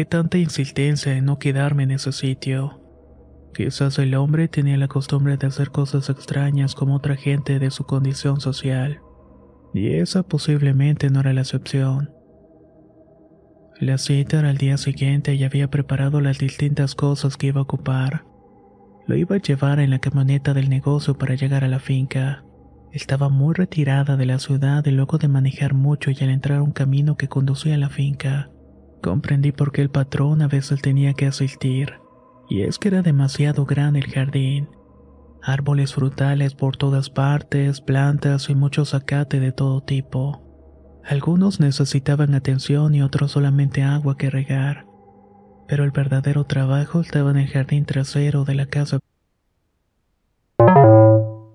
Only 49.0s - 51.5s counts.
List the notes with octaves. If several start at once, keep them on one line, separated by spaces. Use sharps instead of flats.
A#2
F#3
C#3
A2